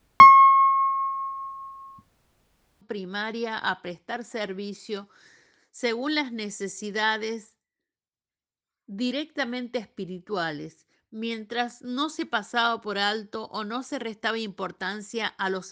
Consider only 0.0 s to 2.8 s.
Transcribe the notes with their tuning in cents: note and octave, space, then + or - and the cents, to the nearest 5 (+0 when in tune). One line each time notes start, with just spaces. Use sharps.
C#6 -40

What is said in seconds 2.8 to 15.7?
primaria a prestar servicio según las necesidades directamente espirituales, mientras no se pasaba por alto o no se restaba importancia a los